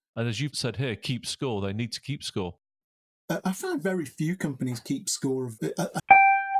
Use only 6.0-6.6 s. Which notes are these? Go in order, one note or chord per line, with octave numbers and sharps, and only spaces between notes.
G5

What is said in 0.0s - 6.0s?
And as you've said here, keep score. They need to keep score. I find very few companies keep score of. I